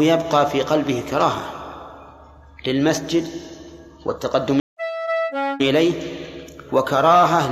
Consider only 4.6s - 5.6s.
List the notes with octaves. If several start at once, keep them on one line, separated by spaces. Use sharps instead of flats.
E5
E5
C#4